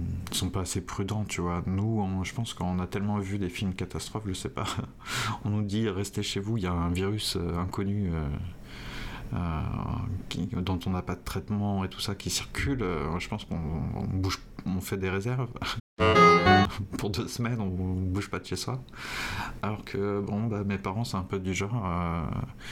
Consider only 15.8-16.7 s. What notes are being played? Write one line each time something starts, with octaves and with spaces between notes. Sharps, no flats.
F#2 A2
F3 C4 G#4
G2 F#4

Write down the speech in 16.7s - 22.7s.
pour deux semaines, on, bouge pas de chez soi. Alors que bon, bah, mes parents c'est un peu du genre, euh,